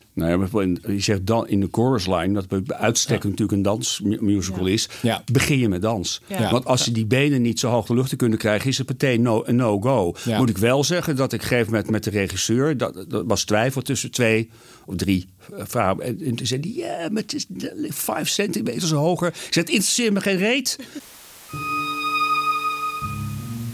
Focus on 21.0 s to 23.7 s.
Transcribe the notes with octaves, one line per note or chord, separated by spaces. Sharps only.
D3 D#6
C#2 G#2
A#2